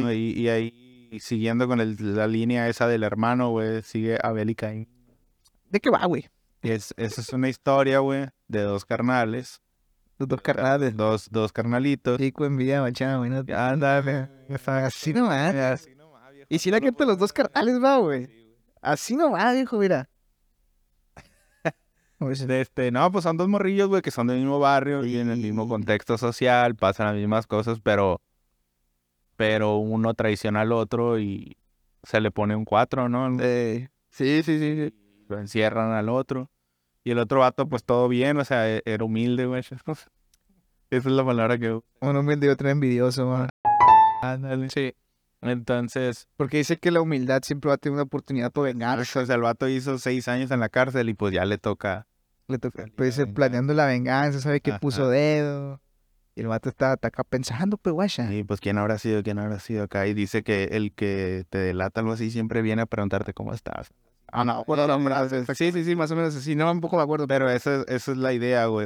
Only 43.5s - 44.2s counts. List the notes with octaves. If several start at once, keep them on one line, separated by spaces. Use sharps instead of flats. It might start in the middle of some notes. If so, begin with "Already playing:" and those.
G#5
B5
A5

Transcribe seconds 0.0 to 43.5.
Y, y ahí, siguiendo con el- la línea esa del hermano, güey, sigue Abel y Caín. ¿De qué va, güey? Es, esa es una historia, güey, de dos carnales. Los dos carnales. Dos, dos carnalitos. Chico envidia, machado, güey. no- Ándale. Así nomás. Así nomás, viejo, Y si la que los dos carnales va, güey. Sí, güey. Así nomás, viejo, mira. De este, no, pues son dos morrillos, güey, que son del mismo barrio y en el mismo Sí. contexto social, pasan las mismas cosas, pero, pero uno traiciona al otro y se le pone un cuatro, ¿no? eh, sí, sí, sí. sí. Lo encierran al otro. Y el otro vato, pues todo bien, o sea, e- era humilde, güey. Esa es la palabra que... Un humilde y otro envidioso, man.